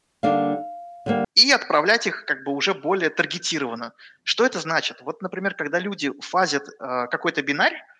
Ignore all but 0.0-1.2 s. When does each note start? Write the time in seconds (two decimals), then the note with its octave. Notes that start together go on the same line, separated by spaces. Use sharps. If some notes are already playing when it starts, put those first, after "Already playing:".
0.23 D3 G3 A#3 D4 F5
1.06 D3 G3 A#3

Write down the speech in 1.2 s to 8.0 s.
и отправлять их как бы уже более таргетированно. Что это значит? Вот, например, когда люди фазят э, какой-то бинарь,